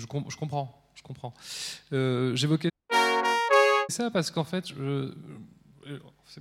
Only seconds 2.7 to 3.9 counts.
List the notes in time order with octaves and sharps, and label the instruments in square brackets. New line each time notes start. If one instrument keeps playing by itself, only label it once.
[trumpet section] A#3 C#4 F#4 A#4
A#4
G#4 C#5